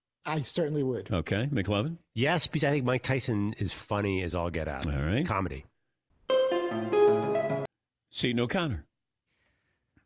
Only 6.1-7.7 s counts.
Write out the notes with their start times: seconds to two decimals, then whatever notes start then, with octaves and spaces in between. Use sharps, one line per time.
6.30 C5
6.52 F4
6.71 A2
6.93 G#4
7.08 A2
7.22 C#2
7.35 E5
7.50 C#3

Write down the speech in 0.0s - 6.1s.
I certainly would. Okay, McLovin. Yes, because I think Mike Tyson is funny as all get out. All right. Comedy.